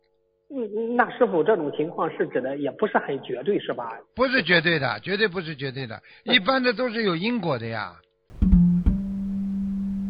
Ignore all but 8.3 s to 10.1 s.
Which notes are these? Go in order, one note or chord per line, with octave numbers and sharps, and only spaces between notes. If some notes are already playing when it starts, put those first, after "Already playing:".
F#3
F3
G3